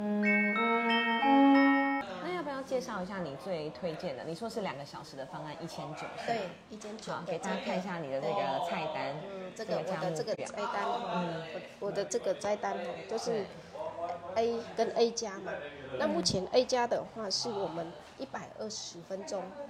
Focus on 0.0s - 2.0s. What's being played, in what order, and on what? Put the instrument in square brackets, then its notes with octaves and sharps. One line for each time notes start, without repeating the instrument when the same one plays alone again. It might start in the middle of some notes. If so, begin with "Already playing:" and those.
Already playing: [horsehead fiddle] G#3
[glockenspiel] G6 A#6 C#7 E7
[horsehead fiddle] A#3 [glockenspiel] E6
[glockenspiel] A#6 E7 G7
[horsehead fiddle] C#4 [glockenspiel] G#5
[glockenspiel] B5 E6 A#6 C#7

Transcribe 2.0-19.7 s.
那要不要介绍一下你最推荐的？你说是两个小时的方案，一千九。对，一千九。给大家看一下你的那个菜单。嗯，这个我的这个菜单，嗯，我我的这个菜单就是。A 跟 A 加嘛，那目前 A 加的话是我们一百二十分钟，